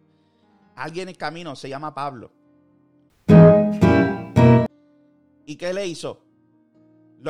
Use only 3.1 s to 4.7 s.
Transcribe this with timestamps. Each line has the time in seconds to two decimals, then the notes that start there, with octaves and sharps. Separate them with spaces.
3.28 G#2 E3 G#3 B3 D#4
3.81 A#2 G3 C#4 E4 G4
4.36 B2 A#3 E4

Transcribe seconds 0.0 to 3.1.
Alguien en el camino se llama Pablo.